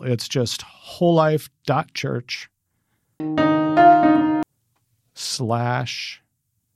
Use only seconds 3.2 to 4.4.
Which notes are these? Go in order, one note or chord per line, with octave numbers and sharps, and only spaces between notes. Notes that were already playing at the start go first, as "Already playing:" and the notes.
Already playing: D#3
D#3 D#4
D#4 F4
D#4
D#4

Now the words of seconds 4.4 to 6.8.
slash